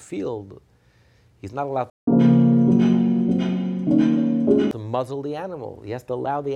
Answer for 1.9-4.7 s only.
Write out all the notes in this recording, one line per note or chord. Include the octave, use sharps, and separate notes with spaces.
C#3 F3 A#3
F#3 A#3 F4
F#3 C4 F#4
D#3 A#3 C#4
G#3 C#4 F4 G#4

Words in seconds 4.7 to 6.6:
to muzzle the animal. He has to allow the